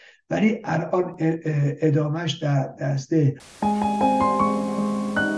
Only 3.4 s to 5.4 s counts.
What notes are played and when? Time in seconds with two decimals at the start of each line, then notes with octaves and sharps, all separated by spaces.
3.62 G#3 G#5
3.82 G#5
4.01 C4 G#5
4.20 C6
4.39 G#3 C#6
4.78 G#3
5.16 D#4 F#6